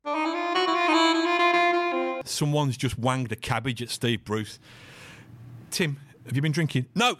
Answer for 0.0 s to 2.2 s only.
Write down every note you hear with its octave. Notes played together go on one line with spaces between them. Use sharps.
D4
D#4
E4
F4
F#4
E4
F4
D#4
E4
E4
F4
F4
F4
F4
C4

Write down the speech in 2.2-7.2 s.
Someone's just wanged a cabbage at Steve Bruce. Tim, have you been drinking? No,